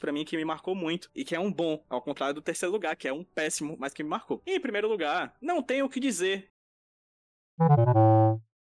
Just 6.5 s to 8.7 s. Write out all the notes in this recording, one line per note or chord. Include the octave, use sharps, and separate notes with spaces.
E3
D3
A#2
B2
A2